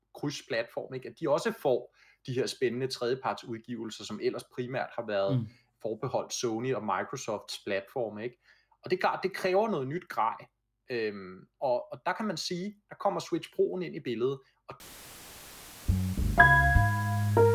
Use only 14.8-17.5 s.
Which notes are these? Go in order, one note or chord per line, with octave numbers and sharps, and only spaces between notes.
F#2
G1 D2
C#2 F5 B5 G#6
G#2
A#4